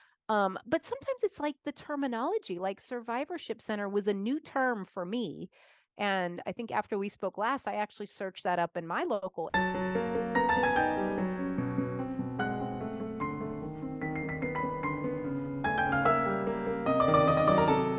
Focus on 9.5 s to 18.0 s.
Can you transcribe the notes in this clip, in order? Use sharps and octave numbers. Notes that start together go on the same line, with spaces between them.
F#3 A5 A6
F#3
A#3
A#3
B3 A#5 A#6
A5 A6
B3
G#5 G#6
D#4 G5 G6
G3
F#3
C#4
B2
B2
C4
B2
G#3 F#5 F#6
C4
A3
A3
D3 C6 C7
A3
D#3
C4
D#3 B6
C7
D#3
B6
B3 C7
B5 B6
B3
D3 C6 C7
B3
C#3
C#3
A3 G#5 G#6
G5 G6
C#3
F5 F6
A#3 E5 E6
G3
A#3
A#3
C3 D#5 D#6
D5 D6
D#3
D5 D6
D#3 D#5 D#6
D#5 D#6
F#3 D5 D6
A#4 A#5
C3 A4 A5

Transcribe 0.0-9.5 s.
Um, but sometimes it's like the terminology, like survivorship center was a new term for me. And I think after we spoke last, I actually searched that up in my local